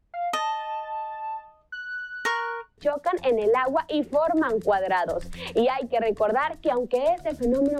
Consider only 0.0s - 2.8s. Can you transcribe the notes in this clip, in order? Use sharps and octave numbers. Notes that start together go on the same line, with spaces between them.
F5
D#5 A5
F#6
A#4 C#6